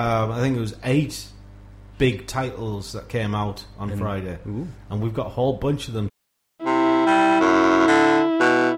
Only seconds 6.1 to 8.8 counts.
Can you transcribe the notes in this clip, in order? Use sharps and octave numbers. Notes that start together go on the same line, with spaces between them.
C3 E4
G3
F#2
D3
B2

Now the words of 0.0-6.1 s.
Um, I think it was eight big titles that came out on Friday, and we've got a whole bunch of them